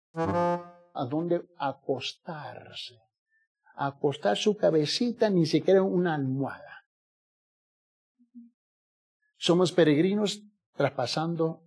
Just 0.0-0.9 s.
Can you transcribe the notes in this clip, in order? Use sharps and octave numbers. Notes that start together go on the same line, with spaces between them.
E3
G2
F3